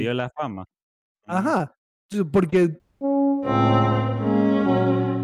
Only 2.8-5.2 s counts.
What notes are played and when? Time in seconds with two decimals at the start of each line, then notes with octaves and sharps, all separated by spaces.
3.02 C#4
3.45 C#2 A2 C4
4.20 G#3 A#3 C#4
4.65 A#2 F#3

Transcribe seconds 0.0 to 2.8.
dio la fama. Ajá. Porque